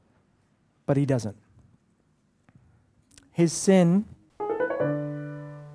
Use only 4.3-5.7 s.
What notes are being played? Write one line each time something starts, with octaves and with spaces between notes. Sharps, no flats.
G#4
A4
B4
C#5
D3 B4 D5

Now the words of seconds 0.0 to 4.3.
But he doesn't. His sin